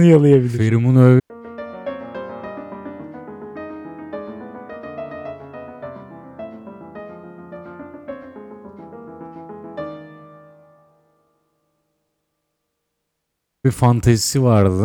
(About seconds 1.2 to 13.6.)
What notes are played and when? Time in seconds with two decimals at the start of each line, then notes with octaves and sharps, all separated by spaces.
1.30 A#3
1.45 A#3
1.58 A#3 D5
1.73 F#3
1.86 C4 C#5
2.00 A#2
2.15 G3 C5
2.29 A#2
2.43 G3 D#5
2.57 D4
2.72 G3
2.85 D4
3.00 D#3
3.14 B3
3.28 G#3
3.42 G#3
3.56 D#4 D#5
3.70 D#4
3.85 E3
3.99 D#4
4.13 G#3 D5
4.27 A2
4.40 B3
4.55 B3
4.69 A#3 D#5
4.83 D3 D#5
4.97 D3 E5
5.11 D3 D#5
5.25 C#3 E5
5.40 C#3
5.54 B3 D#5
5.68 B3
5.82 C3 D5
5.96 G3
6.10 E3
6.24 C4
6.38 A2 E5
6.52 A2
6.67 G3
6.81 E3
6.95 G#3 D#5
7.09 F3
7.23 F3
7.38 F3
7.51 F3 D5
7.65 F3
7.79 D4
7.94 D4
8.08 C4 C#5
8.22 C4
8.36 G#3
8.51 G#3
8.65 G3
8.78 E3
8.93 A#3
9.07 E3
9.20 E3
9.36 E3
9.49 G#3
9.64 E3
9.77 D#3 D5